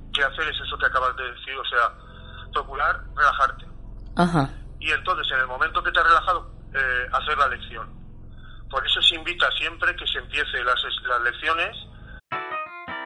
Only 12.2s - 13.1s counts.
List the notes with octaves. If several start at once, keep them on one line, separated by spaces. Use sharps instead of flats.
E4 F#4 A4 B4 D5
D#4 D#5
F4
C4 E4 A#4 D5